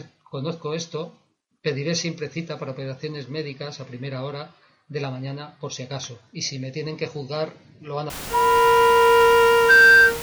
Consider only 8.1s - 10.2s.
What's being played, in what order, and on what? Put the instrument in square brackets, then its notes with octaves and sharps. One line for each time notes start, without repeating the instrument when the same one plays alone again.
[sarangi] A#4 [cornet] B5
[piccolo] G6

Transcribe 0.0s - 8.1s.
conozco esto, pediré siempre cita para operaciones médicas a primera hora de la mañana por si acaso, y si me tienen que juzgar, lo van a